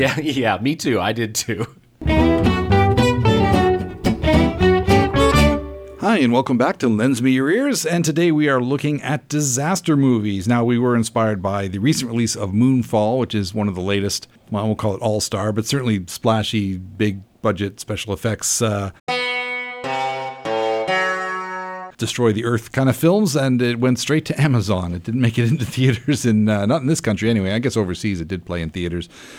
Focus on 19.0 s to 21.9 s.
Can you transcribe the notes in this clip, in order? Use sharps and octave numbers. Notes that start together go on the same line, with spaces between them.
B3
C3
A2
F#3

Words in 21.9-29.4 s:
destroy the earth kind of films. And it went straight to Amazon. It didn't make it into theaters, in, uh, not in this country anyway. I guess overseas it did play in theaters.